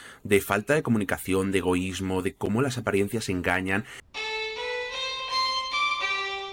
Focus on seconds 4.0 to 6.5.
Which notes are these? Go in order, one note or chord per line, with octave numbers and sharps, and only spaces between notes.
A4
B4
C5
C6
D6
G4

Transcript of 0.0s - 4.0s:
de falta de comunicación, de egoísmo, de cómo las apariencias engañan